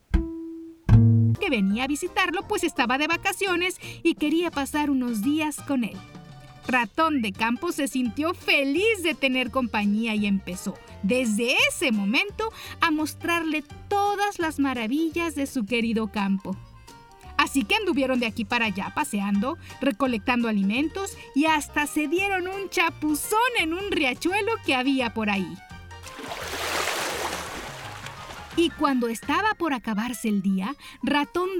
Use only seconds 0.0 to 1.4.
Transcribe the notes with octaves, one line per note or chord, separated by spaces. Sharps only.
E4
A2 A#3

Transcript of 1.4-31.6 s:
que venía a visitarlo pues estaba de vacaciones y quería pasar unos días con él. Ratón de Campo se sintió feliz de tener compañía y empezó, desde ese momento, a mostrarle todas las maravillas de su querido campo. Así que anduvieron de aquí para allá paseando, recolectando alimentos y hasta se dieron un chapuzón en un riachuelo que había por ahí. Y cuando estaba por acabarse el día, Ratón